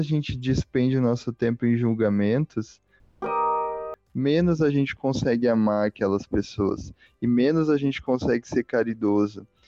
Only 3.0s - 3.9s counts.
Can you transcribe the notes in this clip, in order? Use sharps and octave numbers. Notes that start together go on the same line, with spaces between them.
G4 A#4 D#5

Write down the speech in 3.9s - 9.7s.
menos a gente consegue amar aquelas pessoas e menos a gente consegue ser caridoso,